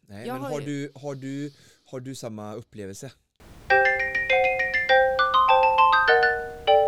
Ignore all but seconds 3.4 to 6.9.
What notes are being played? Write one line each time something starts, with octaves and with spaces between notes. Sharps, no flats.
G4 C5 G5 G6 A#6
A6 C7
A#6 D7
A#6 D7
C5 F#5 C7 D#7
C7 D#7
A#6 D7
A6 C7
C5 G5 G6 A#6
D6 F#6
C6 D#6
C5 G5 A5
A5
A5 C6
D#6 G6
A#4 D#5 F#5 F#6 A6
F#6 A6
A4 D5 G5